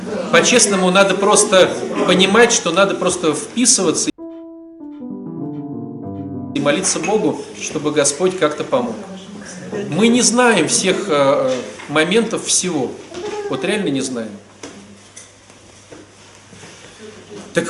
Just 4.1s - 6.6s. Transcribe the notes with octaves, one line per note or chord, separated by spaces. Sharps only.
E4
D4
B3
G3
E3
C#3
D3
C#3
A#2
G2
C#3
B2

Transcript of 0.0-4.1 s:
По-честному надо просто понимать, что надо просто вписываться